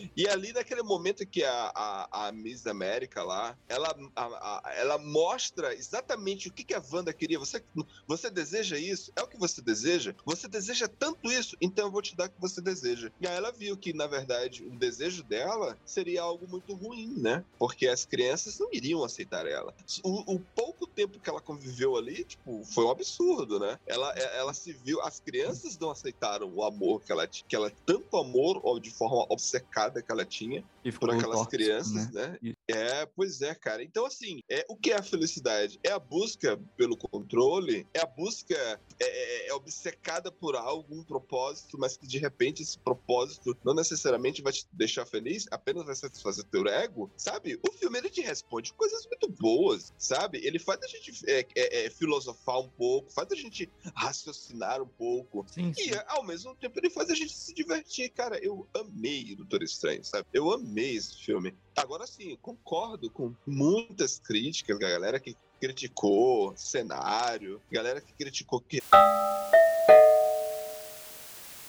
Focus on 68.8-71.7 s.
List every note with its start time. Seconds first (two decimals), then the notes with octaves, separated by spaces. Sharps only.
68.93 D5 F5 G5 D#6 E6
69.53 E5
69.89 A4 D#5 F#5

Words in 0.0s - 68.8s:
E ali naquele momento que a, a, a Miss América lá, ela, a- a- ela mostra exatamente o que, que a Wanda queria. Você, você deseja isso? É o que você deseja? Você deseja tanto isso? Então eu vou te dar o que você deseja. E aí ela viu que, na verdade, o desejo dela seria algo muito ruim, né? Porque as crianças não iriam aceitar ela. O, o pouco tempo que ela conviveu ali, tipo, foi um absurdo, né? Ela, ela se viu, as crianças não aceitaram o amor que ela que ela tanto amor ou de forma obcecada que ela tinha por aquelas tóxico, crianças, né? né? É, pois é, cara. Então, assim, é, o que é a felicidade? É a busca pelo controle? É a busca é, é- é obcecada por algo, um propósito, mas que de repente esse propósito não necessariamente vai te deixar feliz, apenas vai satisfazer teu ego, sabe? O filme ele te responde coisas muito boas, sabe? Ele faz a gente é, é, é, filosofar um pouco, faz a gente raciocinar um pouco. Sim, sim. E ao mesmo tempo ele faz a gente se divertir, cara. Eu amei o Doutor Estranho, sabe? Eu amei esse filme. Agora sim, eu concordo com muitas críticas galera que criticou cenário, galera que criticou que,